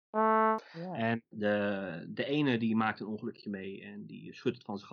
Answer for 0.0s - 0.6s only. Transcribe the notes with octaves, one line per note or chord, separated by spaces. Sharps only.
A3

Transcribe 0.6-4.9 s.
Ja. En de, de ene die maakt een ongelukje mee en die schudt het van zich